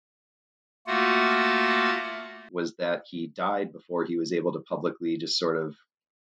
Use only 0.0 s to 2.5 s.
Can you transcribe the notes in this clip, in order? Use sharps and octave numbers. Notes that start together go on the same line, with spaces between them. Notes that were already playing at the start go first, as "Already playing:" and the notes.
A3 A#3 F4 F#4 F#5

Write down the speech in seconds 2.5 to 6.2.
was that he died before he was able to publicly just sort of